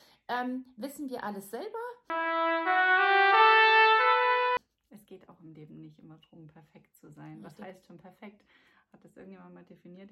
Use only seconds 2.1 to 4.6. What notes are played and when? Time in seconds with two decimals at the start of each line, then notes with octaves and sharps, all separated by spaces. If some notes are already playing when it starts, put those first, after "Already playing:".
Already playing: E4
2.66 F#4
2.99 G4
3.33 A4
4.00 B4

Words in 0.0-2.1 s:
Ähm, wissen wir alles selber?